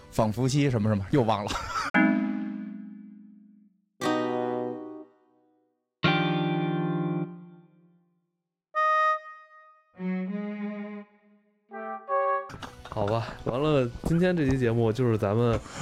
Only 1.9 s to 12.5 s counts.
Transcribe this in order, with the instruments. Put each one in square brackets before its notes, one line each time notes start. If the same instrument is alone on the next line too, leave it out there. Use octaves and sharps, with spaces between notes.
[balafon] F#3 G#3 B3 C4 D#4
[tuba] B2 [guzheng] D#4 F#4 G4
[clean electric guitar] D#3 F3 D4 G4
[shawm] D#5
[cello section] F#3
G#3
[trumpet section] A3 G4
G4 C#5